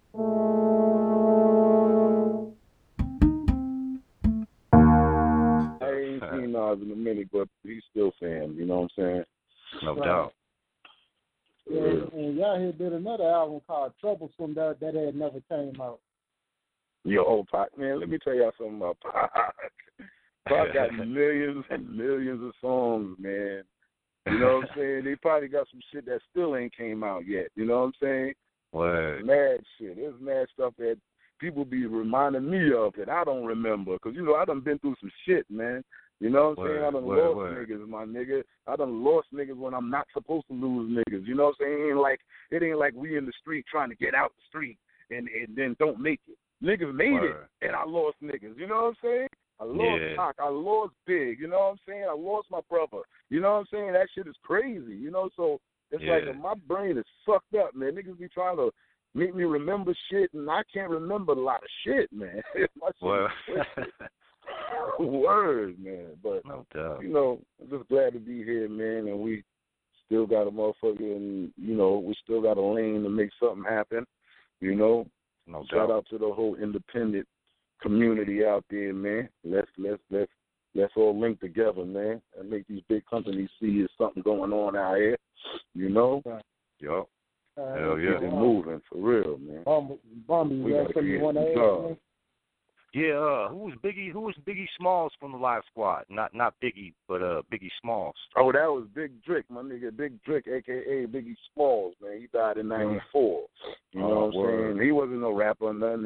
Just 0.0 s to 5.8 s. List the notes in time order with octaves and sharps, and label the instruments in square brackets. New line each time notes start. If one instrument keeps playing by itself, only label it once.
[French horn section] A#2 G#3 A3
[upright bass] C4
D#4
C4
A3
[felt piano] D#2